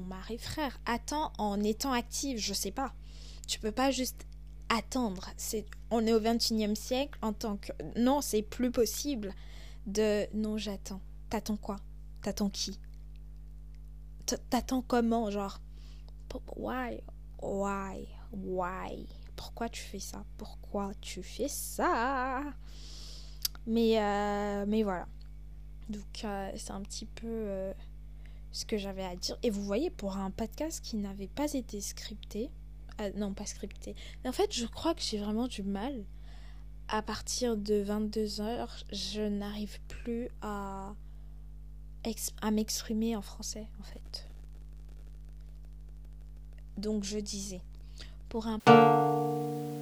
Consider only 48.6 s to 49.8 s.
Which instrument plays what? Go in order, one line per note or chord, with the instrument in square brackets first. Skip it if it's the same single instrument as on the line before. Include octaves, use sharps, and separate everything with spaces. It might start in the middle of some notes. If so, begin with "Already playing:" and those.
[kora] D3 A#3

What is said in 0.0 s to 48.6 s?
mari, frère. Attends en étant active, je sais pas. Tu peux pas juste attendre. On est au 21e siècle en tant que. Non, c'est plus possible de. Non, j'attends. T'attends quoi? T'attends qui? T'attends comment Genre? Why? Why? Why? Pourquoi tu fais ça? Pourquoi tu fais ça? Mais, euh, mais voilà. Donc euh, c'est un petit peu euh, ce que j'avais à dire. Et vous voyez, pour un podcast qui n'avait pas été scripté, non pas scripté, mais en fait je crois que j'ai vraiment du mal. À partir de 22h, je n'arrive plus à, à m'exprimer en français en fait. Donc je disais, pour un